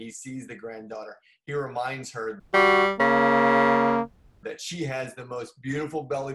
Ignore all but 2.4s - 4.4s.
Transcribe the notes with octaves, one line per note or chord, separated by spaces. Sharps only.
G3 F#4
C#3 A#3